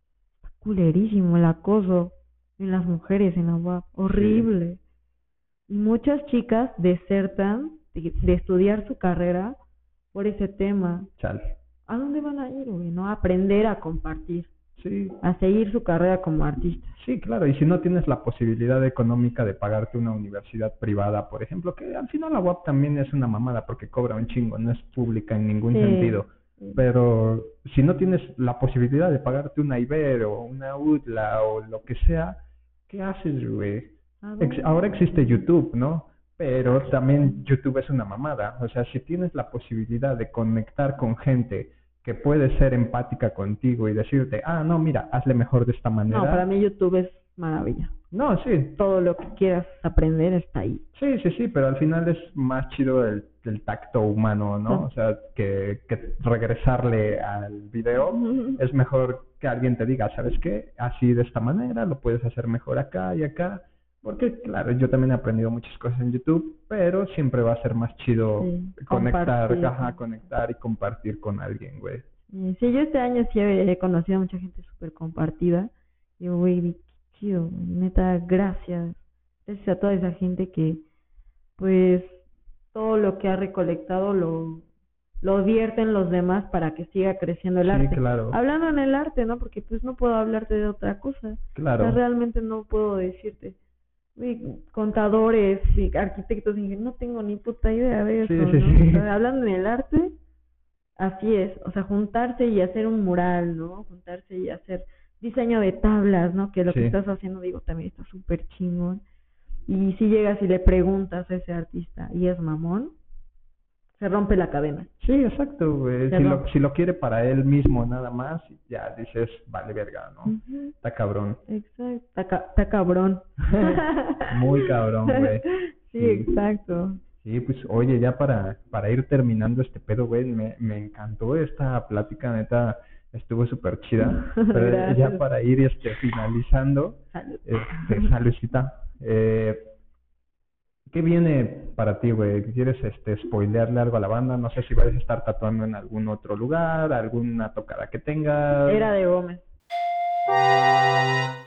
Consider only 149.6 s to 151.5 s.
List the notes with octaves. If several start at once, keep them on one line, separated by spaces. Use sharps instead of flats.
F5
C3 G4 B4 A#5